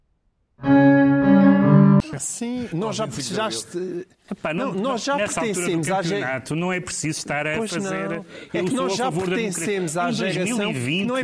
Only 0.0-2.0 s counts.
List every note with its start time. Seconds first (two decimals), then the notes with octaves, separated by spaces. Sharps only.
0.60 C#3 C#4
1.21 G3 C#4
1.60 D3 G3